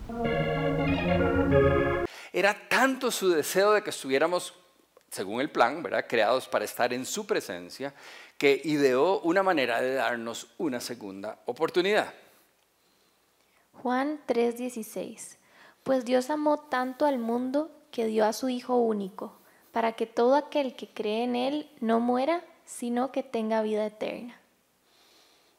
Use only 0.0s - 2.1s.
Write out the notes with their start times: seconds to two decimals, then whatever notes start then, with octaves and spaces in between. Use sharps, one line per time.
0.09 A#3
0.24 D#3 C#5 F5
0.40 D#3
0.56 C#4
0.72 C#4
0.79 F5
0.88 F2 D#5 G#5
0.94 A#5
0.98 D#5 G#5
1.04 F3 C#5 F5
1.19 C#4 A#4
1.35 F2
1.50 C#3 G#4 C#5
1.67 F4
1.83 F4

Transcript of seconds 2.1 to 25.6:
era tanto su deseo de que estuviéramos, según el plan, ¿verdad? creados para estar en su presencia, que ideó una manera de darnos una segunda oportunidad. Juan 3:16 Pues Dios amó tanto al mundo que dio a su Hijo único, para que todo aquel que cree en Él no muera, sino que tenga vida eterna.